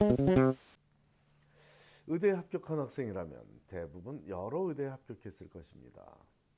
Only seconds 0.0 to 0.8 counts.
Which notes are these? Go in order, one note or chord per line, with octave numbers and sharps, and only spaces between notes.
G#3
B2
C#3
F#3
C3